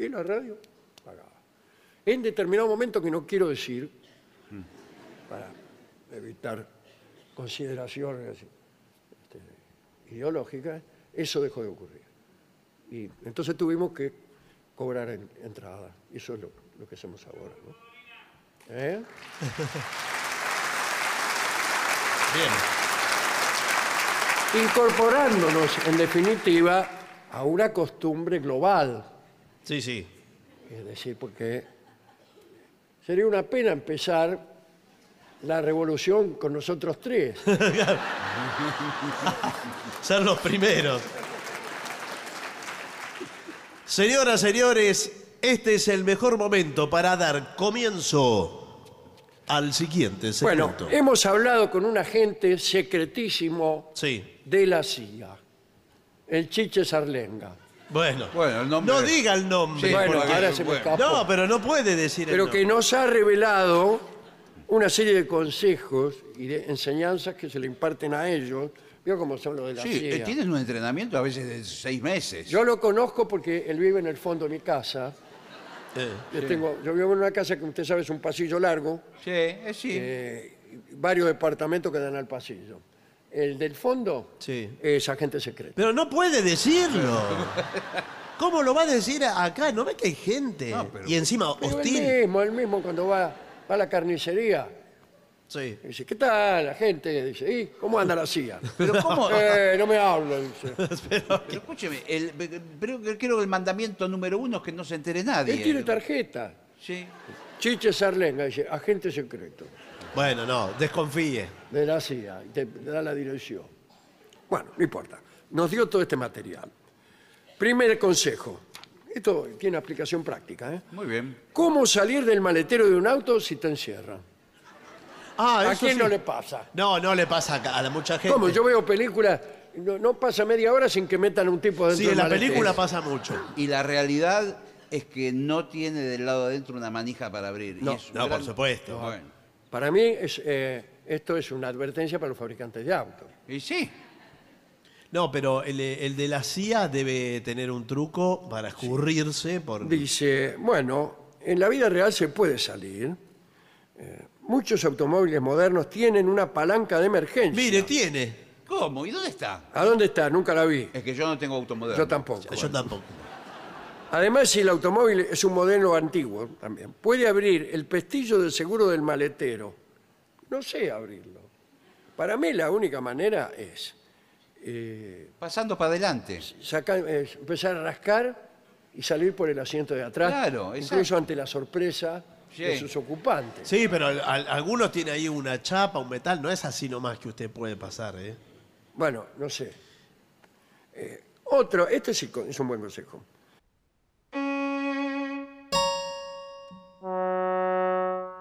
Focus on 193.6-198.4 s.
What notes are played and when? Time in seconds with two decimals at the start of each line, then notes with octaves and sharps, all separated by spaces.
194.33 C#4
195.73 C#5 A#5
197.04 F#3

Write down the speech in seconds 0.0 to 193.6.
Y la radio pagaba. En determinado momento que no quiero decir, para evitar consideraciones este, ideológicas, eso dejó de ocurrir. Y entonces tuvimos que cobrar en- entrada. Eso es lo, que hacemos ahora. ¿Eh? Bien. Incorporándonos, en definitiva, a una costumbre global. Sí, sí. Es decir, porque sería una pena empezar la revolución con nosotros tres. Ser los primeros. Señoras, señores, este es el mejor momento para dar comienzo al siguiente Bueno, segmento. hemos hablado con un agente secretísimo Sí. de la CIA, el Chiche Sarlenga. Bueno. Bueno, el nombre- No diga el nombre. Sí, bueno, porque- ahora se me bueno. escapó. No, pero no puede decir pero el que nombre. nos ha revelado una serie de consejos y de enseñanzas que se le imparten a ellos. Vio cómo son los de la Sí, CIA. eh, tienen un entrenamiento a veces de seis meses. Yo lo conozco porque él vive en el fondo de mi casa. Eh, Yo, tengo, yo vivo en una casa que usted sabe es un pasillo largo, Sí, eh, sí. eh, y varios departamentos que dan al pasillo. El del fondo Sí. es agente secreto. Pero no puede decirlo. ¿Cómo lo va a decir acá? ¿No ve que hay gente? No, pero- y encima Pero hostil. el mismo, el mismo cuando va, va a la carnicería. Sí. Dice, ¿qué tal la gente? Dice, ¿y cómo anda la CIA? Pero ¿cómo? Eh, no me hablo, dice. Pero escúcheme, el, pero creo que el mandamiento número uno es que no se entere nadie. Él tiene tarjeta. Sí. Chiche Sarlenga, dice, agente secreto Bueno, no, desconfíe. de la CIA, y te da la dirección. Bueno, no importa. Nos dio todo este material. Primer consejo. Esto tiene aplicación práctica. ¿eh? Muy bien. ¿Cómo salir del maletero de un auto si te encierran? Ah, ¿A eso quién sí. no le pasa? No, no le pasa a la mucha gente. ¿Cómo? Yo veo películas, no, no pasa media hora sin que metan un tipo dentro Sí, del en la película pasa mucho. Y la realidad es que no tiene del lado adentro una manija para abrir. Y No, es un no, por supuesto. Bueno. Para mí es, eh, esto es una advertencia para los fabricantes de autos. Y sí. No, pero el, el de la CIA debe tener un truco para escurrirse por... Dice, bueno, en la vida real se puede salir. Eh, muchos automóviles modernos tienen una palanca de emergencia. Mire, tiene. ¿Cómo? ¿Y dónde está? ¿A dónde está? Nunca la vi. Es que yo no tengo automoderno. Yo tampoco. Yo tampoco. Además, si el automóvil es un modelo antiguo también, puede abrir el pestillo del seguro del maletero. No sé abrirlo. Para mí la única manera es eh, Pasando para adelante. sacar- es empezar a rascar y salir por el asiento de atrás, Claro, incluso exacto. ante la sorpresa de Sí. sus ocupantes. Sí, pero al- al- algunos tienen ahí una chapa, un metal. No es así nomás que usted puede pasar, ¿eh? Bueno, no sé. Eh, otro, este sí es un buen consejo.